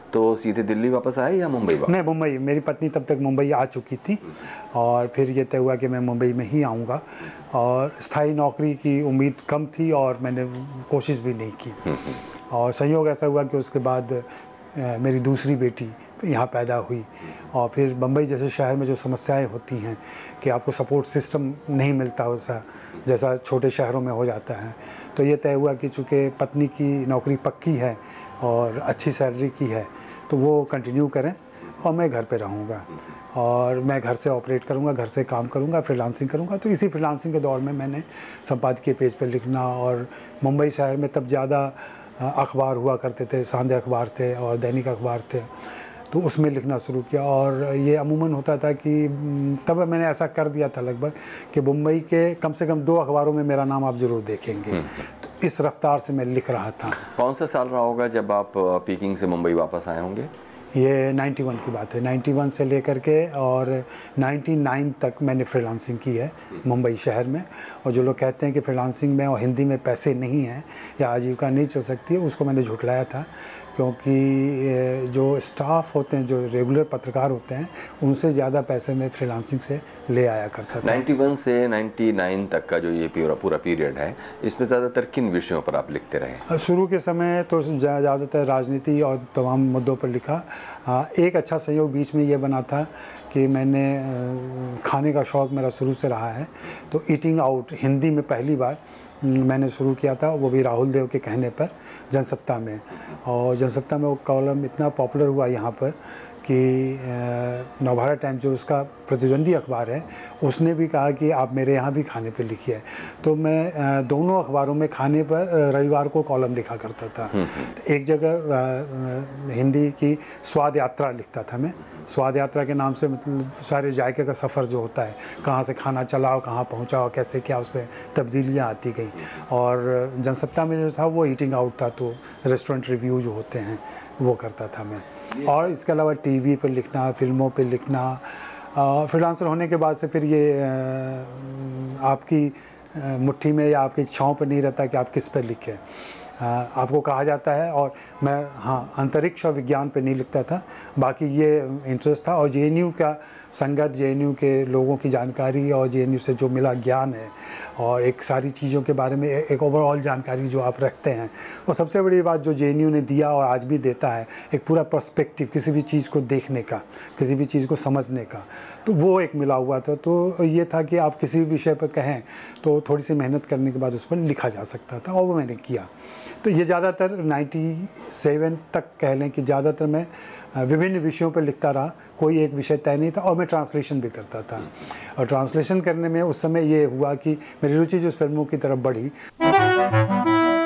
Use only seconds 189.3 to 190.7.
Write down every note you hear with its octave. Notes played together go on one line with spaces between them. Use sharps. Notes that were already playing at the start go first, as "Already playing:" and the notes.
D#3 F#3 C4 E4
G4
A2 F#4
G3 B3
A2
G3 B3
A2 E4
G3 B3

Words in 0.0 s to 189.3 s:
तो सीधे दिल्ली वापस आए या मुंबई नहीं मुंबई। मेरी पत्नी तब तक मुंबई आ चुकी थी। और फिर ये तय हुआ कि मैं मुंबई में ही आऊँगा। और स्थायी नौकरी की उम्मीद कम थी और मैंने कोशिश भी नहीं की। और संयोग ऐसा हुआ कि उसके बाद मेरी दूसरी बेटी यहाँ पैदा हुई। और फिर बम्बई जैसे शहर में जो समस्याएँ होती हैं कि आपको सपोर्ट सिस्टम नहीं मिलता वैसा जैसा छोटे शहरों में हो जाता है। तो ये तय हुआ कि चूँकि पत्नी की नौकरी पक्की है और अच्छी सैलरी की है तो वो कंटिन्यू करें और मैं घर पे रहूँगा। और मैं घर से ऑपरेट करूँगा, घर से काम करूँगा फ्रीलांसिंग करूँगा। तो इसी फ्रीलांसिंग के दौर में मैंने संपादकीय पेज पर लिखना और मुंबई शहर में तब ज़्यादा अखबार हुआ करते थे सांदे अखबार थे और दैनिक अखबार थे। तो उसमें लिखना शुरू किया और ये अमूमन होता था कि तब मैंने ऐसा कर दिया था लगभग कि मुंबई के कम से कम दो अखबारों में मेरा नाम आप ज़रूर देखेंगे। हम्म। तो इस रफ्तार से मैं लिख रहा था। कौन सा साल रहा होगा जब आप पीकिंग से मुंबई वापस आए होंगे? ये 91 की बात है। 91 से लेकर के और 99 तक मैंने फ्रीलांसिंग की है मुंबई शहर में। और जो लोग कहते हैं कि फ्रीलांसिंग में और हिंदी में पैसे नहीं हैं या आजीविका नहीं चल सकती है उसको मैंने झुटलाया था। क्योंकि जो स्टाफ होते हैं जो रेगुलर पत्रकार होते हैं उनसे ज़्यादा पैसे मैं फ्रीलांसिंग से ले आया करता था। 91 से 99 तक का जो ये पूरा पूरा पीरियड है इसमें ज़्यादातर किन विषयों पर आप लिखते रहे? शुरू के समय तो ज़्यादातर राजनीति और तमाम मुद्दों पर लिखा। एक अच्छा सहयोग बीच में ये बना था कि मैंने खाने का शौक़ मेरा शुरू से रहा है। तो ईटिंग आउट हिंदी में पहली बार मैंने शुरू किया था, वो भी राहुल देव के कहने पर, जनसत्ता में। और जनसत्ता में वो कॉलम इतना पॉपुलर हुआ यहाँ पर कि नवभारत टाइम जो उसका प्रतिद्वंदी अखबार है उसने भी कहा कि आप मेरे यहाँ भी खाने पे लिखिए तो मैं दोनों अखबारों में खाने पर रविवार को कॉलम लिखा करता था। हम्म, हम्म। तो एक जगह हिंदी की स्वाद यात्रा लिखता था मैं। स्वाद यात्रा के नाम से मतलब सारे जायके का सफ़र जो होता है कहाँ से खाना चलाओ कहाँ पहुँचाओ कैसे क्या उस पर तब्दीलियाँ आती गई। और जनसत्ता में जो था वो ईटिंग आउट था तो रेस्टोरेंट रिव्यू जो होते हैं वो करता था मैं। और इसके अलावा टीवी पर लिखना, फ़िल्मों पर लिखना फ्रीलांसर होने के बाद से फिर ये आपकी मुट्ठी में या आपकी इच्छाओं पर नहीं रहता कि आप किस पर लिखें। आपको कहा जाता है और मैं हाँ अंतरिक्ष और विज्ञान पर नहीं लिखता था। बाकी ये इंटरेस्ट था और जे का संगत, जेएनयू के लोगों की जानकारी और जेएनयू से जो मिला ज्ञान है और एक सारी चीज़ों के बारे में एक ओवरऑल जानकारी जो आप रखते हैं। और सबसे बड़ी बात जो जेएनयू ने दिया और आज भी देता है, एक पूरा पर्सपेक्टिव किसी भी चीज़ को देखने का, किसी भी चीज़ को समझने का। तो वो एक मिला हुआ था। तो ये था कि आप किसी भी विषय पर कहें तो थोड़ी सी मेहनत करने के बाद उस पर लिखा जा सकता था और वो मैंने किया। तो ये ज़्यादातर 97 तक कह लें कि ज़्यादातर मैं विभिन्न विषयों पर लिखता रहा, कोई एक विषय तय नहीं था और मैं ट्रांसलेशन भी करता था। और ट्रांसलेशन करने में उस समय ये हुआ कि मेरी रुचि जो फ़िल्मों की तरफ़ बढ़ी,